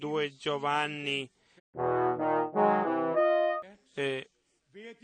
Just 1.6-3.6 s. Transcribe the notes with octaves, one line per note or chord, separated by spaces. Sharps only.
E2 B2
A#2 D#3
D#3 F#3 G#3
C3 E3
F4 D#5